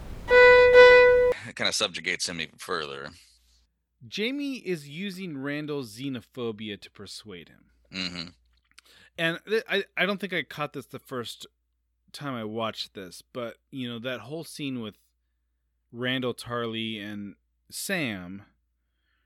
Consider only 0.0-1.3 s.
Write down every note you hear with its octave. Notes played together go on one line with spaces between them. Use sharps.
B4
B4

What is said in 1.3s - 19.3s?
kind of subjugates him even further. Jaime is using Randyll's xenophobia to persuade him. hmm And th- I, I don't think I caught this the first time I watched this, but you know that whole scene with Randyll Tarly and Sam,